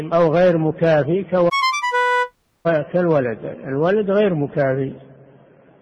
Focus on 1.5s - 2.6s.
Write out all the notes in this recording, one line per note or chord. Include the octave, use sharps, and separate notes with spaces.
C#6
C6
D6
B5
B4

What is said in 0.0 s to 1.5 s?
أو غير مكافي